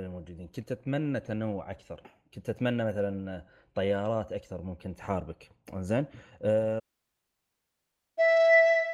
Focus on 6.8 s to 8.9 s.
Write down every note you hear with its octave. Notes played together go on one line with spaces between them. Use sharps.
E5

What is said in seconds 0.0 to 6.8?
الموجودين كنت أتمنى تنوع أكثر. كنت أتمنى مثلا طيارات أكثر ممكن تحاربك. زين آه